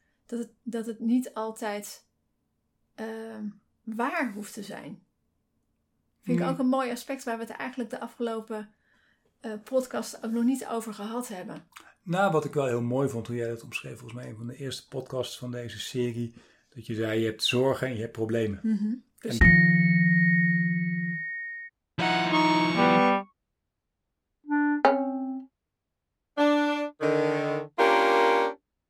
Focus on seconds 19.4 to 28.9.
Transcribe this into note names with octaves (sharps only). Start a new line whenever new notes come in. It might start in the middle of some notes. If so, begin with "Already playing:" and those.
D#3 F3 A#6 C#7
F3 D#4 E4 F#5
D#4 C#6
G3 B3
D4
C4 C#4
D4
D3 D#3
A#3 C#4 D4 F4 G4 A#4